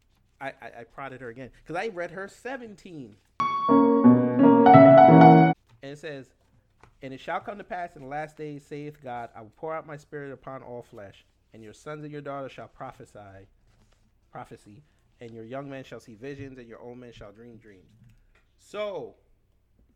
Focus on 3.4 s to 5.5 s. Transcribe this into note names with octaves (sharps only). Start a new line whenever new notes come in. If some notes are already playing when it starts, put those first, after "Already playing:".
Already playing: C#6
A#3 C#4
B2
A#3 C#4
F#5
C#3 E5
E5
F#5
E3 A#3 C#4
F#5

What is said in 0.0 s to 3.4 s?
I, I, I prodded her again because I read her 17,